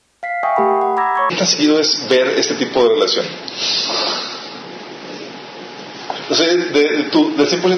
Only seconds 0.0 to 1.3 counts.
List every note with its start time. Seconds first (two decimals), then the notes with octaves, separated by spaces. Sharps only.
0.23 F5 B6 C7
0.43 E5 G5 G#5 C#6 D#6
0.56 A3 G4 A#4 F#5 B5
0.81 F#5
0.96 A#5 B5 D6 E6 G#6 A#6
1.16 C#5 C#6 G#6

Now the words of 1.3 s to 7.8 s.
tan seguido es ver este tipo de relación? Sea, de, de tu, del 100%